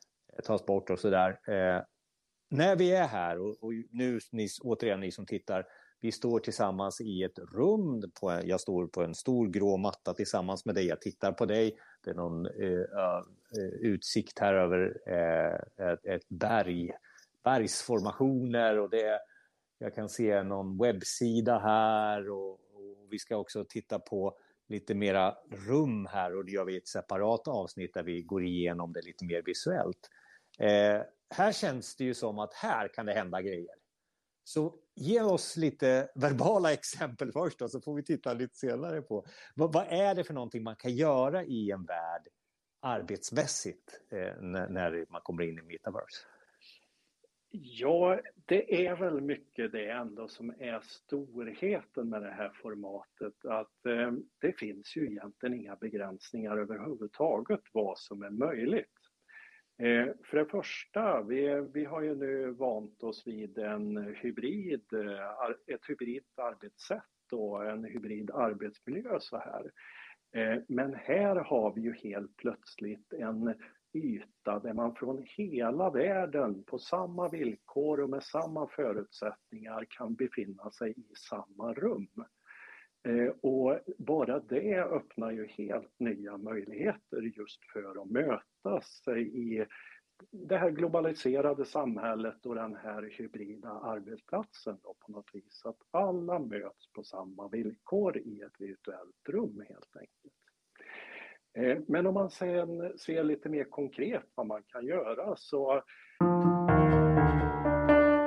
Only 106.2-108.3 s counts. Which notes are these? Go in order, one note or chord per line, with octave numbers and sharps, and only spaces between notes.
F3
F3
D#2
D#2
D2
D2
D4
D4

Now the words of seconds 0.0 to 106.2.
eh, tas bort och sådär. Eh, när vi är här och, och, nu, ni, återigen ni som tittar, vi står tillsammans i ett rum. På, jag står på en stor grå matta tillsammans med dig. Jag tittar på dig. Det är någon eh, eh utsikt här över eh, ett, ett, berg. Bergsformationer och det, jag kan se någon webbsida här och, och vi ska också titta på lite mera rum här och det gör vi i ett separat avsnitt där vi går igenom det lite mer visuellt. Eh, här känns det ju som att här kan det hända grejer. Så ge oss lite verbala exempel först då, så får vi titta lite senare på vad, vad är det för någonting man kan göra i en värld arbetsmässigt eh, när, när, man kommer in i metaverse? Ja, det är väl mycket det ändå som är storheten med det här formatet. Att eh, det finns ju egentligen inga begränsningar överhuvudtaget vad som är möjligt. Eh, för det första, vi, vi har ju nu vant oss vid en hybrid, eh, ett hybrid arbetssätt och en hybrid arbetsmiljö så här. Eh, men här har vi ju helt plötsligt en yta där man från hela världen på samma villkor och med samma förutsättningar kan befinna sig i samma rum. Eh, och bara det öppnar ju helt nya möjligheter just för att mötas i det här globaliserade samhället och den här hybrida arbetsplatsen då på något vis. Att alla möts på samma villkor i ett virtuellt rum helt enkelt. Eh, men om man sen ser lite mer konkret vad man kan göra så